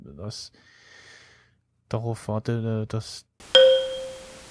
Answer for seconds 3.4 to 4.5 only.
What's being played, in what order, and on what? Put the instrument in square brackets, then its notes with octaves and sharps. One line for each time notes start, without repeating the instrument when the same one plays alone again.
[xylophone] C5